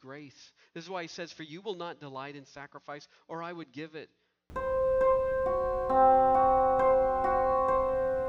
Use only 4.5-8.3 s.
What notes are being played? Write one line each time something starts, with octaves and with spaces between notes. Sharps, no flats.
C5
C5
F#4
C4
F#4
C5
F#4
C5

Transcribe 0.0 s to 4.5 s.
grace. This is why he says, For you will not delight in sacrifice, or I would give it.